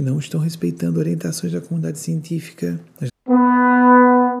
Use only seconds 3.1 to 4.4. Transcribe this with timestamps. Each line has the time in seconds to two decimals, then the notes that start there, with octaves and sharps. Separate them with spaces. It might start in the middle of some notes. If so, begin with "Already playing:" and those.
3.28 B3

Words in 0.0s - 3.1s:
não estão respeitando orientações da comunidade científica. Nós